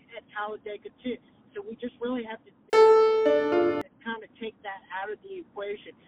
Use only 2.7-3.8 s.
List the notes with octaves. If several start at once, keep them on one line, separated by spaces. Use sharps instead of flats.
A4
D4
F4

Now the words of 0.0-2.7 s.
at Talladega too. So we just really have to